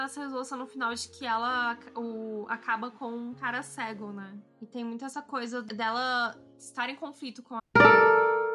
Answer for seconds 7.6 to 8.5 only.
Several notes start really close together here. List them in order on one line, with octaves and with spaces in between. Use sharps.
A#4 D5 A4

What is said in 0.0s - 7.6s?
dessa resolução no final de que ela o, acaba com um cara cego, né? E tem muito essa coisa dela estar em conflito com